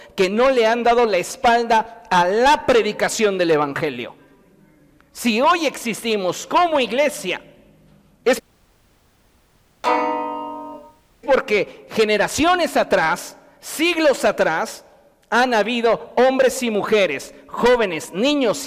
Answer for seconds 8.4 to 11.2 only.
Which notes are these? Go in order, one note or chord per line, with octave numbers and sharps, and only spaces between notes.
D3 B3 D#4